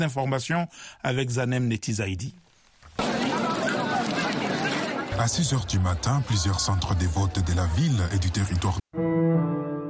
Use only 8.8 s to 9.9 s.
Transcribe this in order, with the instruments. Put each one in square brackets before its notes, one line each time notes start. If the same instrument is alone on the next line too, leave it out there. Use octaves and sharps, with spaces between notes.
[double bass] E3
D3